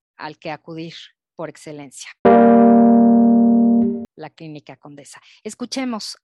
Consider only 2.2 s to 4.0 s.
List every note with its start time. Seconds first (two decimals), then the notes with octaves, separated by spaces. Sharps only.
2.25 G3 A#3